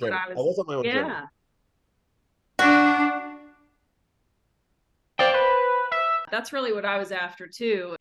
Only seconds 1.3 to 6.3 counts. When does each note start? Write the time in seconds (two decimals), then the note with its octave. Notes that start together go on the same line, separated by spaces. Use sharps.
2.59 D4 F#4
5.19 C5 D5 F5 G5
5.34 B4
5.91 E5